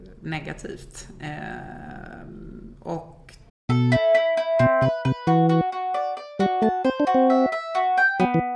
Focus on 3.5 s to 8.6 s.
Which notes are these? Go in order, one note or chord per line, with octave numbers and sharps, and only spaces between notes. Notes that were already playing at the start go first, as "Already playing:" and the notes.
B2 A4
E4
E4
E4
B2 C4
C3 B4
C3 B4
E3 F#4
F#4
F#4
D5
D5
G3 F#4
A3 A5
C4 C5
D4
F#4
C4
E5
E5
F#4
G5
F#3 B3
E3